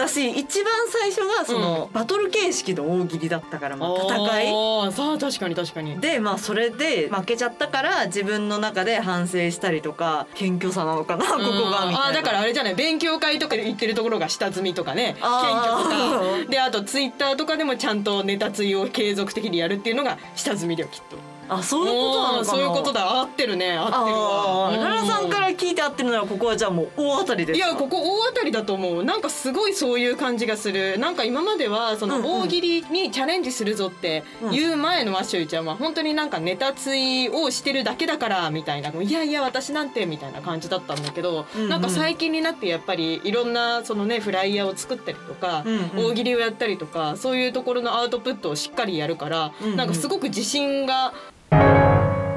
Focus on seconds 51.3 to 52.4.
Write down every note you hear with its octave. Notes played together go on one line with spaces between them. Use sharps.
G#1 F#2 C#3 D#5
C#5
C5
C#5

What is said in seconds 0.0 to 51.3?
だし一番最初がその、バトル形式の大喜利だったから、まあ、戦い。ああ確かに確かに。でまあそれで負けちゃったから自分の中で反省したりとか謙虚さなのかなここがみたいな。あーだからあれじゃない勉強会とかで行ってるところが下積みとかね謙虚とか。であとツイッターとかでもちゃんとネタツイを継続的にやるっていうのが下積みだよきっとあそういうことなのかな。そういうことだ。合ってるね。合ってるあわ。あ、うん。ララさんから聞いて合ってるならここはじゃあもう大当たりですか？いやここ大当たりだと思う。なんかすごいそういう感じがする。なんか今まではその大喜利にチャレンジするぞっていう前のワッショイちゃんは本当になんかネタついをしてるだけだからみたいな。いやいや私なんてみたいな感じだったんだけど、うんうん。なんか最近になってやっぱりいろんなそのねフライヤーを作ったりとか、うんうん。大喜利をやったりとかそういうところのアウトプットをしっかりやるから、うんうん。なんかすごく自信が